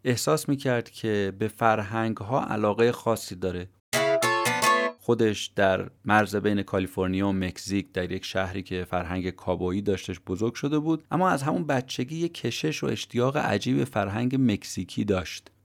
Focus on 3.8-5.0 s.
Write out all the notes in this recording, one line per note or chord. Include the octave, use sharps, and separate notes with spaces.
C#3 E4 F5 F#5
F4 A4 C#5
F3 B3 D4
A3 B3 F4 C#5